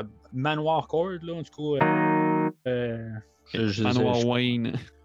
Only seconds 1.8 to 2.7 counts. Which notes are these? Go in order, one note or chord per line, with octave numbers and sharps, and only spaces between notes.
D#3 F#3 A#3 D#4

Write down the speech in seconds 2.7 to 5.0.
euh, je- Manoir je- Wayne.